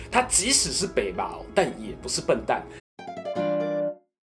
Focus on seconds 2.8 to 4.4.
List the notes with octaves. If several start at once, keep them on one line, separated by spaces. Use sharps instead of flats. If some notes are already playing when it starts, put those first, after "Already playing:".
G5
F5
E5
D5 F5
E3 G3 D4 F4 D5 F5
A#4 D5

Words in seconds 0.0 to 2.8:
他即使是北伐，但也不是笨蛋，